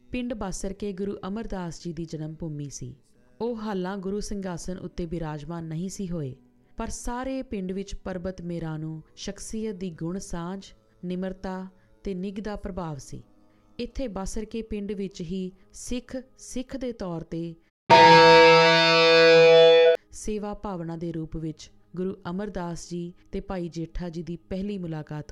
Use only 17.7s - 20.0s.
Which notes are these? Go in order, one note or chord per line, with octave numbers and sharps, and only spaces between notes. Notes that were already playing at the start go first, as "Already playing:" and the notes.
B4 E5 A#5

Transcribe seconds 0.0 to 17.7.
ਪਿੰਡ ਬਾਸਰ ਕੇ ਗੁਰੂ ਅਮਰਦਾਸ ਜੀ ਦੀ ਜਨਮ ਭੂਮੀ ਸੀ। ਉਹ ਹਾਲਾਂ ਗੁਰੂ ਸਿੰਘਾਸਨ ਉੱਤੇ ਬਿਰਾਜਮਾਨ ਨਹੀਂ ਸੀ ਹੋਏ, ਪਰ ਸਾਰੇ ਪਿੰਡ ਵਿੱਚ ਪਰਬਤ ਮੇਰਾ ਨੂੰ ਸ਼ਖਸੀਅਤ ਦੀ ਗੁਣ ਸਾਂਝ, ਨਿਮਰਤਾ ਤੇ ਨਿਗ ਦਾ ਪ੍ਰਭਾਵ ਸੀ। ਇੱਥੇ ਬਾਸਰ ਕੇ ਪਿੰਡ ਵਿੱਚ ਹੀ ਸਿੱਖ ਸਿੱਖ ਦੇ ਤੌਰ ਤੇ